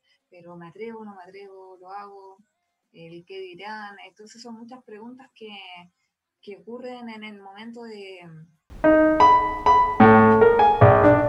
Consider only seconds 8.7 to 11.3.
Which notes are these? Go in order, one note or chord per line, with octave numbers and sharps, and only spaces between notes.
D#4
B5
B5
A2
A#4
G#5
A#1
D4